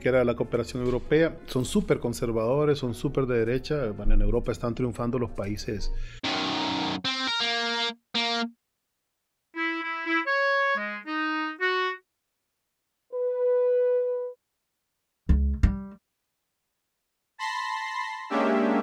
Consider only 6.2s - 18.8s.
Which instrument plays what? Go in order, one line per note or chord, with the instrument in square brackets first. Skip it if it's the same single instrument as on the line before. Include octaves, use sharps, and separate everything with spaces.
[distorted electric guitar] F#2 D#3
C4
A#4
A#3
A#3
[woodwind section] E4
E4
E4
C#5
G#3
D#4
F#4
[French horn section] B4
[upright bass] C#2
G3
[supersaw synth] A5 B5 C6 A#6 C7
G#3 A#3 C#4 D4 G4 E5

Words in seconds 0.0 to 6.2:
que era la cooperación europea. Son súper conservadores, son súper de derecha. Bueno, en Europa están triunfando los países